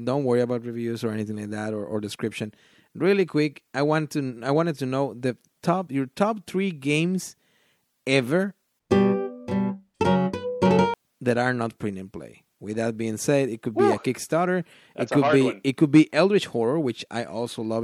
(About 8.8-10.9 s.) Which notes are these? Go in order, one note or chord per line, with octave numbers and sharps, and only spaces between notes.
B2 G3 G4
B2 G3
A4
C#3 F#3 A#4
B4
C#3 F#3 A#4
A4
A#4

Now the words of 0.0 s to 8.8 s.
Don't worry about reviews or anything like that or, or description. Really quick, I want to. I wanted to know the top your top three games ever